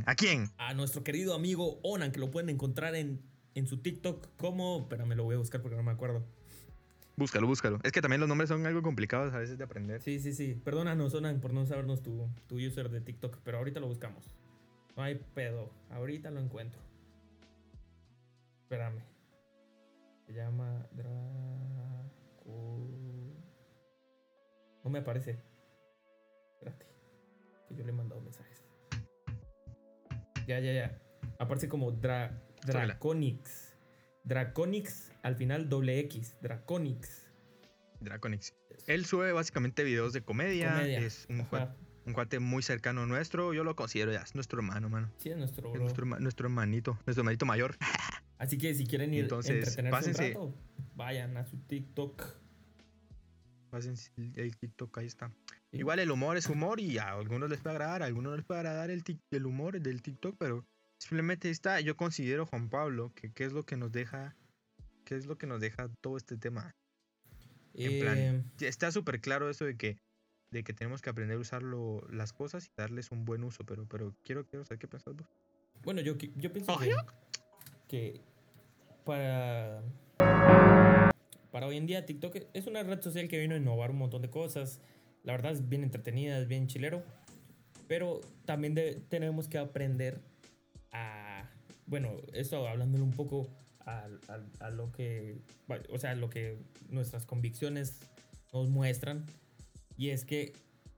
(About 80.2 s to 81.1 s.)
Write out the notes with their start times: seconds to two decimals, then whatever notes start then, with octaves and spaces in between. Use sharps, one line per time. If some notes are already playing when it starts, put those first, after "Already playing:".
Already playing: A1 G#2 F#3 C#5
80.46 A1 G#2 F#3